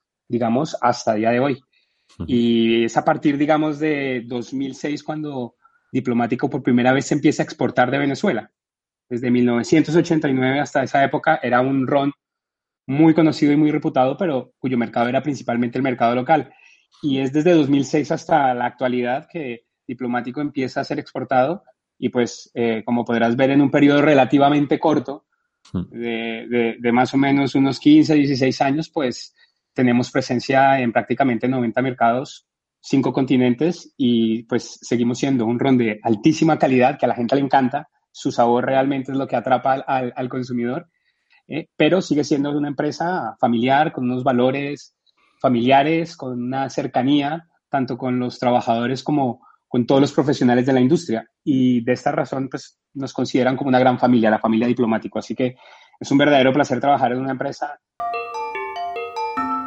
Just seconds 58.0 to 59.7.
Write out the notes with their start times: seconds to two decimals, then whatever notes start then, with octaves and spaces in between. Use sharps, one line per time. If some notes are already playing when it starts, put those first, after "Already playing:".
Already playing: F5 D6
58.14 A#4
58.34 A5
58.55 G4
58.76 F5
58.96 A#4
59.16 A5
59.37 C4 E6